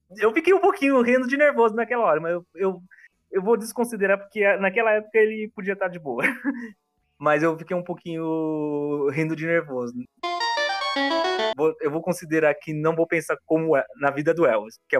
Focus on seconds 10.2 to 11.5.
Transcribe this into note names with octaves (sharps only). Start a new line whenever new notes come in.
F4
A#5
D5
G5
C#6
C#4
E4
F#4
A3